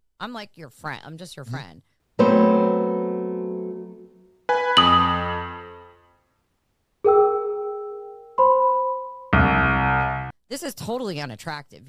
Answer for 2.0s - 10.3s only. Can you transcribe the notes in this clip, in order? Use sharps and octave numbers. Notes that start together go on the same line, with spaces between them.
F#3 A3 B3 C4 C5
B4 G#5
F2 D#6 F#7
G#4 A#4 G5 E6
C5 B5 C6
C2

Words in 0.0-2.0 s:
I'm like your friend. I'm just your Mm-hmm. friend.